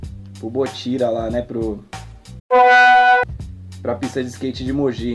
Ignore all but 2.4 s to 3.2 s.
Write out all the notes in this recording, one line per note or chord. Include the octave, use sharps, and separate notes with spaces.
B4 F#5